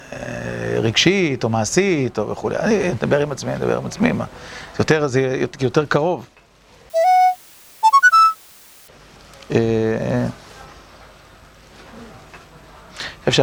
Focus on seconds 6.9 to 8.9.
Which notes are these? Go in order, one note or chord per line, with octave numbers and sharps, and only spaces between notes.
E5
F#5
A5
C#6
F#6
E6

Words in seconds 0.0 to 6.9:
רגשית או מעשית או וכולי. אני מדבר עם עצמי, אני מדבר עם עצמי, מה? זה יותר, זה יותר קרוב.